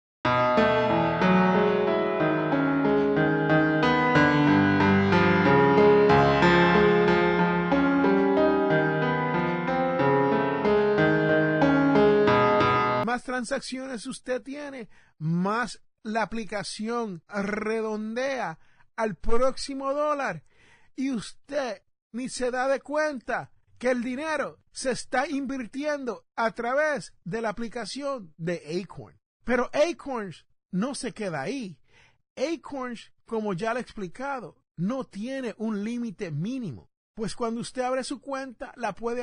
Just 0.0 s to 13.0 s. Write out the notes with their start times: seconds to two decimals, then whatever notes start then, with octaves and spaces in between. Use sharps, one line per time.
0.25 B2
0.57 A3
0.90 E2
1.21 F#3
1.55 G#3
1.87 E4
2.20 D#3
2.52 C#4
2.85 G#3
3.16 D#3
3.49 D#3
3.83 B3
4.15 D3
4.47 G2
4.80 G2
5.12 F3
5.45 C#3
5.77 G#3
6.09 C#2
6.42 F3
6.75 G#3
7.08 F3
7.39 F3
7.72 C#4
8.04 G3
8.37 D#4
8.70 D#3
9.02 B3
9.34 F3
9.67 C4
9.99 C#3
10.32 A3
10.65 G#3
10.98 D#3
11.29 D#3
11.62 C#4
11.95 G#3
12.27 B2
12.60 B2